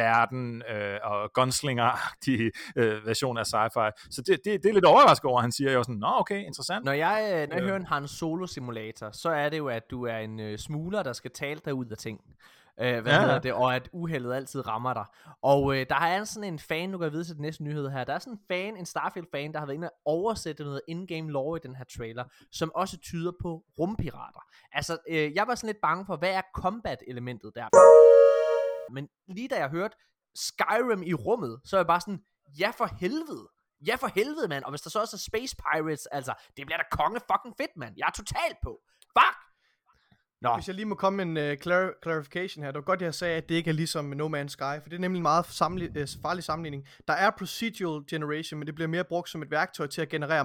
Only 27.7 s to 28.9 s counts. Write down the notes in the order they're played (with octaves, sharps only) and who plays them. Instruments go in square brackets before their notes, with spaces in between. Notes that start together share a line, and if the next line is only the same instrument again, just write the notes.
[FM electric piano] A#4 C#5 D#5